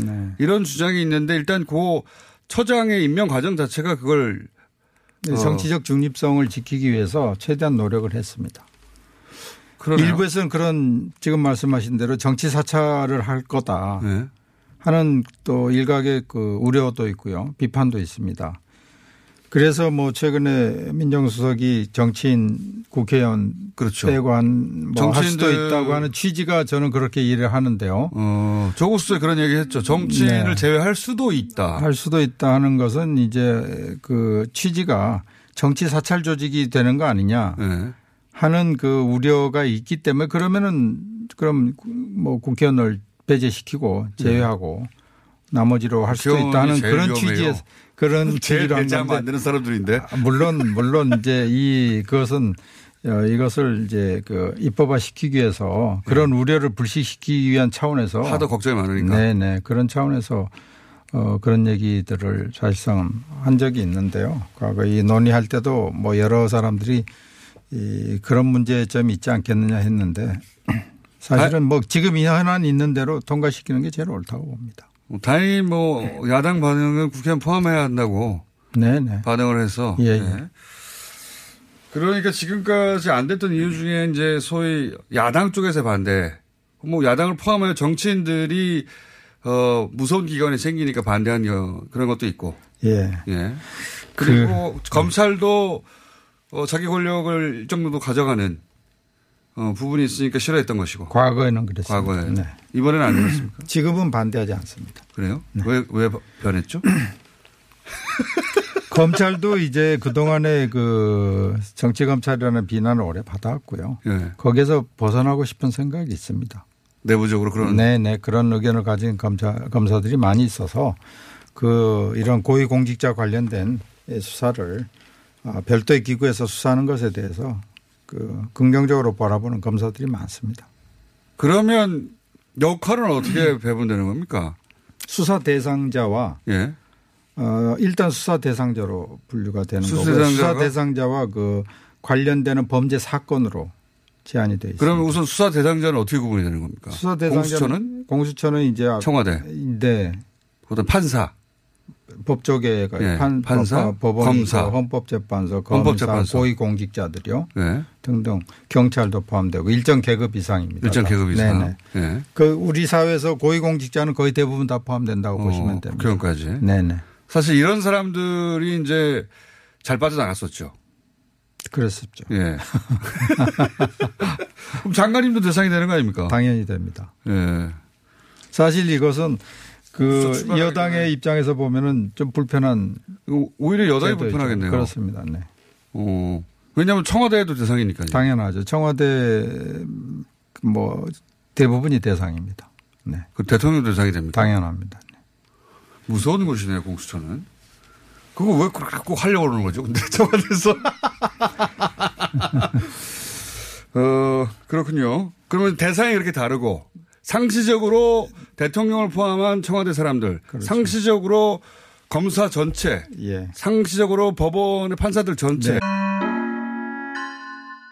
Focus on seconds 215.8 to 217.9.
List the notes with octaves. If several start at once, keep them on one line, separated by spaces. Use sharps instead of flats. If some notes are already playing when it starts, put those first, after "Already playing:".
G3 C#6 F#6 D#7
A#3 C#4 F4
C6 F#6 A6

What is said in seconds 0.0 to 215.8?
네. 이런 주장이 있는데 일단 그 처장의 임명 과정 자체가 그걸 네, 어, 정치적 중립성을 지키기 위해서 최대한 노력을 했습니다. 그러네요. 일부에서는 그런 지금 말씀하신 대로 정치 사찰을 할 거다 네. 하는 또 일각의 그 우려도 있고요. 비판도 있습니다. 그래서 뭐 최근에 민정수석이 정치인 국회의원 그렇죠. 빼고 한뭐할 수도 있다고 하는 취지가 저는 그렇게 이해를 하는데요. 어, 조국수에 그런 얘기 했죠. 정치인을 네. 제외할 수도 있다. 할 수도 있다 하는 것은 이제 그 취지가 정치 사찰 조직이 되는 거 아니냐 네. 하는 그 우려가 있기 때문에 그러면은 그럼 뭐 국회의원을 배제시키고 제외하고 나머지로 할 수도 국회의원이 있다는 그런. 취지의 그런 취지로 한 건데 안 되는 사람들인데. 아, 물론 물론 이제 이 그것은 어, 이것을 이제 그 입법화 시키기 위해서 그런 우려를 불식시키기 위한 차원에서 네. 하도 걱정이 많으니까. 네네 그런 차원에서 어 그런 얘기들을 사실상 한 적이 있는데요. 과거 이 논의할 때도 뭐 여러 사람들이 이 그런 문제점이 있지 않겠느냐 했는데 사실은 뭐 지금 이 현안 있는 대로 통과시키는 게 제일 옳다고 봅니다. 다행히 뭐 야당 반응은 국회의원 포함해야 한다고 네네. 반응을 해서. 예, 예. 네. 그러니까 지금까지 안 됐던 이유 중에 이제 소위 야당 쪽에서 반대. 뭐 야당을 포함하여 정치인들이 어 무서운 기관이 생기니까 반대한 여- 그런 것도 있고. 예. 예. 그리고 검찰도 어 자기 권력을 일정 정도 가져가는 어 부분이 있으니까 싫어했던 것이고. 과거에는 그랬습니다. 과거에. 네. 이번에는 안 그렇습니까? 지금은 반대하지 않습니다. 그래요? 왜, 왜 변했죠? 검찰도 이제 그동안에 그 정치검찰이라는 비난을 오래 받아왔고요. 예. 거기에서 벗어나고 싶은 생각이 있습니다. 내부적으로 그런. 네네. 그런 의견을 가진 검사, 검사들이 많이 있어서 그 이런 고위공직자 관련된 수사를 아, 별도의 기구에서 수사하는 것에 대해서 그 긍정적으로 바라보는 검사들이 많습니다. 그러면 역할은 어떻게 배분되는 겁니까? 수사 대상자와 예. 어, 일단 수사 대상자로 분류가 되는 수사 거고? 수사 대상자와 그 관련되는 범죄 사건으로 제한이 돼 있습니다. 그러면 우선 수사 대상자는 어떻게 구분이 되는 겁니까? 수사 대상자는 공수처는 공수처는 이제 청와대. 네. 보통 판사. 법조계가 예, 판, 판사, 법, 법원, 검사. 헌법재판소, 검사, 헌법재판소. 고위공직자들이요. 네. 등등 경찰도 포함되고 일정 계급 이상입니다. 일정 다. 계급 이상. 네네. 예. 그 우리 사회에서 고위공직자는 거의 대부분 다 포함된다고 보시면 됩니다. 어, 국회의원까지. 네네. 사실 이런 사람들이 이제 잘 빠져나갔었죠. 그랬었죠. 예. 그럼 장관님도 대상이 되는 거 아닙니까? 당연히 됩니다. 예. 사실 이것은 그 여당의 입장에서 보면은 좀 불편한 오히려 여당이. 불편하겠네요. 그렇습니다. 네. 어. 왜냐하면 청와대에도 대상이니까요. 당연하죠. 청와대 뭐 대부분이 대상입니다. 네. 그 대통령 대상이 됩니다. 당연합니다. 무서운 곳이네요, 공수처는. 그거 왜 그렇게 꼭 하려고 그러는 거죠? 근데 청와대에서. 어, 그렇군요. 그러면 대상이 이렇게 다르고 상시적으로 대통령을 포함한 청와대 사람들, 상시적으로 검사 전체, 예. 상시적으로 법원의 판사들 전체.